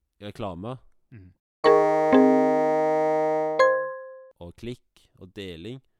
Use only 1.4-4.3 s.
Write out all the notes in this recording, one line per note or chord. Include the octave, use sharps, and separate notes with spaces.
D#3 G#4 A#4 C#6
C4 G#4
C5 C6 G#6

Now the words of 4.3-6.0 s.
og klikk og deling.